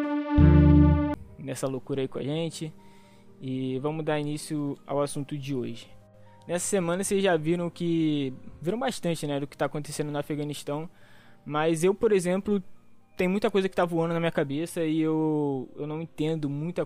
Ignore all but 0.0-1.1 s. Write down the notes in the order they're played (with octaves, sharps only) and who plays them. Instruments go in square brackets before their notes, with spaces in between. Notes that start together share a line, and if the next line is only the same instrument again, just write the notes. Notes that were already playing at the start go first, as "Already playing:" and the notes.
Already playing: [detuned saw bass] D4
[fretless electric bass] D#2 D3 F3